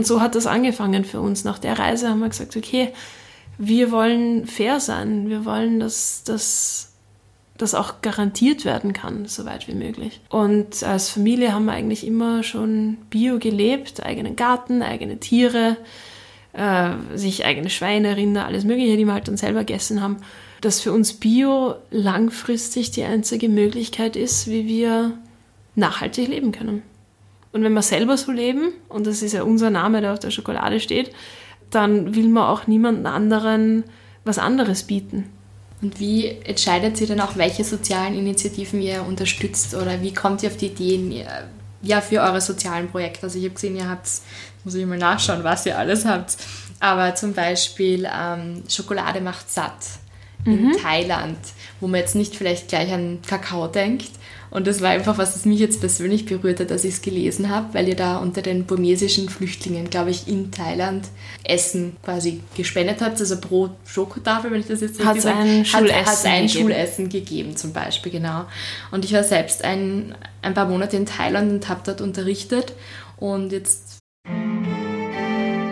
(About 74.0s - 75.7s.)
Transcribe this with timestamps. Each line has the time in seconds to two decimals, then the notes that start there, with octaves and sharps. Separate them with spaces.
74.25 F3 G#3 A3
74.62 G#2 A4
75.10 F3 A3 C4 G4 A4 D5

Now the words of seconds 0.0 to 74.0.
Und so hat das angefangen für uns. Nach der Reise haben wir gesagt, okay, wir wollen fair sein. Wir wollen, dass das das auch garantiert werden kann, so weit wie möglich. Und als Familie haben wir eigentlich immer schon bio gelebt, eigenen Garten, eigene Tiere, äh, sich eigene Schweine, Rinder, alles Mögliche, die wir halt dann selber gegessen haben. Dass für uns Bio langfristig die einzige Möglichkeit ist, wie wir nachhaltig leben können. Und wenn wir selber so leben, und das ist ja unser Name, der auf der Schokolade steht, dann will man auch niemandem anderen was anderes bieten. Und wie entscheidet ihr dann auch, welche sozialen Initiativen ihr unterstützt oder wie kommt ihr auf die Ideen ja, für eure sozialen Projekte? Also ich habe gesehen, ihr habt, muss ich mal nachschauen, was ihr alles habt, aber zum Beispiel ähm, Schokolade macht satt in mhm. Thailand, wo man jetzt nicht vielleicht gleich an Kakao denkt, und das war einfach, was mich jetzt persönlich berührt hat, als ich es gelesen habe, weil ihr da unter den burmesischen Flüchtlingen, glaube ich, in Thailand Essen quasi gespendet habt, also pro Schokotafel, wenn ich das jetzt richtig sage, ein hat ein gegeben. Schulessen gegeben zum Beispiel, genau. Und ich war selbst ein, ein paar Monate in Thailand und habe dort unterrichtet und jetzt